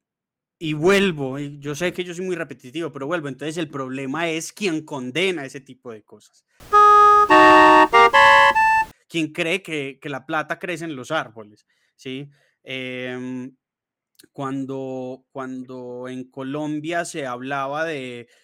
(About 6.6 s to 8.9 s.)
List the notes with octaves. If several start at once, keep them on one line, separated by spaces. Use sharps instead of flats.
G#4
D#4 F#4 A5 A#5
G4 A#4 F5 A#5
C#5 A5 B5 C6
A5